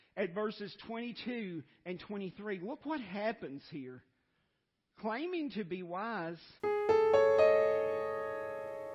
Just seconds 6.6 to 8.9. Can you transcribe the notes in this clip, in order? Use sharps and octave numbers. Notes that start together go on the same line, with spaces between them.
G#4
A4
C#5
D#5